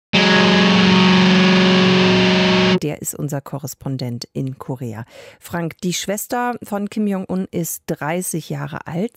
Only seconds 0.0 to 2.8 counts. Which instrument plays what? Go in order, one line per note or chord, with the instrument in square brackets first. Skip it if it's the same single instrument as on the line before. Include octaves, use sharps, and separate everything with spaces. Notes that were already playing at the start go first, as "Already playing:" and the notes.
[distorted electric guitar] F#3 G#3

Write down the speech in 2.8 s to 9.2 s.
Der ist unser Korrespondent in Korea. Frank, die Schwester von Kim Jong-un ist 30 Jahre alt.